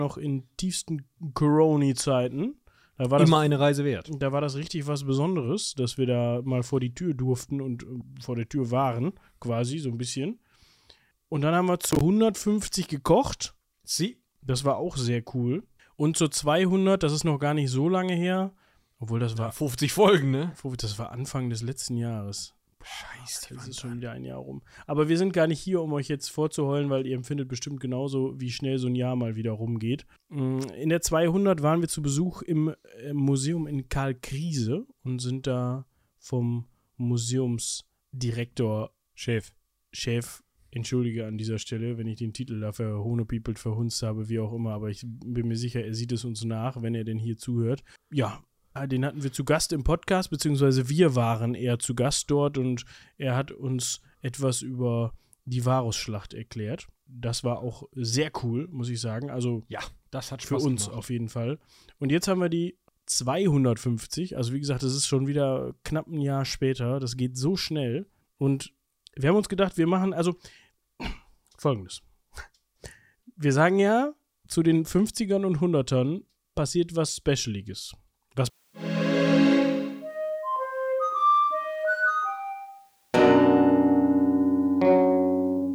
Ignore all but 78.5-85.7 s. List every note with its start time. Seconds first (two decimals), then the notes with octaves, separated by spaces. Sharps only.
78.73 E3 G#3 C#4 C5 C#5
80.01 D#5
80.44 C6
80.58 C5
81.00 D#6
81.13 D6
81.52 D#5
81.87 F#6
82.06 D#6
82.25 G5
83.14 F#2 B2 D4 A#5
84.81 F#3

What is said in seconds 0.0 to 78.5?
noch in tiefsten Corona-Zeiten. Da war Immer das, eine Reise wert. Da war das richtig was Besonderes, dass wir da mal vor die Tür durften und äh, vor der Tür waren, quasi, so ein bisschen. Und dann haben wir zu 150 gekocht. Sie. Das war auch sehr cool. Und zu 200, das ist noch gar nicht so lange her, obwohl das war. 50 Folgen, ne? Das war Anfang des letzten Jahres. Scheiße, das ist schon wieder ein Jahr rum. Aber wir sind gar nicht hier, um euch jetzt vorzuheulen, weil ihr empfindet bestimmt genauso, wie schnell so ein Jahr mal wieder rumgeht. Mm, in der 200 waren wir zu Besuch im äh, Museum in Karl Kriese und sind da vom Museumsdirektor, Chef, Chef entschuldige an dieser Stelle, wenn ich den Titel dafür Hohnepiepelt verhunzt habe, wie auch immer, aber ich bin mir sicher, er sieht es uns nach, wenn er denn hier zuhört. Ja, den hatten wir zu Gast im Podcast, beziehungsweise wir waren eher zu Gast dort und er hat uns etwas über die Varusschlacht erklärt. Das war auch sehr cool, muss ich sagen. Also Ja, das hat für uns auf jeden Fall. Und jetzt haben wir die 250. Also wie gesagt, das ist schon wieder knapp ein Jahr später. Das geht so schnell. Und wir haben uns gedacht, wir machen also folgendes. Wir sagen ja, zu den 50ern und 100ern passiert was Specialiges, was